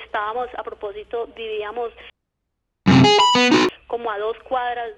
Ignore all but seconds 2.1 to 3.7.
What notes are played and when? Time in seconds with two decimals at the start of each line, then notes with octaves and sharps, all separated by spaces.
2.88 F#2 C3
3.04 G#4
3.20 B5
3.35 B3
3.51 D#4 F#4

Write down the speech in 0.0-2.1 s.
estábamos, a propósito, vivíamos